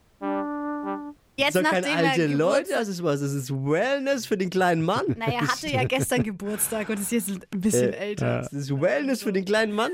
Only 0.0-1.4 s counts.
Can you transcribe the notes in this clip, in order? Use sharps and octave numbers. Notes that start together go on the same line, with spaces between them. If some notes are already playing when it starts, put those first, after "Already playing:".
G3 D4
G3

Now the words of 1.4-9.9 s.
Jetzt das er alte Leute, das ist was. Das ist Wellness für den kleinen Mann. Naja, er hatte ja gestern Geburtstag und ist jetzt ein bisschen Äh, älter. Das ist Wellness für den kleinen Mann.